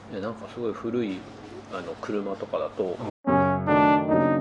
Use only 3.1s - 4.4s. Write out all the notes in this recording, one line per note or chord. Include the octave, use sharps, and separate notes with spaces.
F#2 C#3 F#3 C#4
D#3 F#3 A3 D4
C#3 F#3 A#3 D4 D#4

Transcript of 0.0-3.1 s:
いやなんかすごい古いあの車とかだとん。